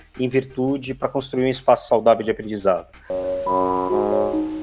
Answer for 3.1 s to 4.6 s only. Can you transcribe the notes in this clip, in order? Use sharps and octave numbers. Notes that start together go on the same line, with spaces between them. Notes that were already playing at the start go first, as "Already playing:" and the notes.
Already playing: F#2 C#5
C#5
F#2 B5
B5
G#2 F#4
C#5
D#4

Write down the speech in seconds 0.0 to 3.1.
em virtude para construir um espaço saudável de aprendizado